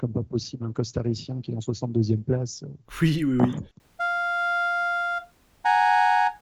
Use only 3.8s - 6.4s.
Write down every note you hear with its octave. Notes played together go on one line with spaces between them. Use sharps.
F5
F#5 G#5 A#5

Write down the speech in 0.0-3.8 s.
comme pas possible un costaricien qui est en 62e place. Oui, oui, oui.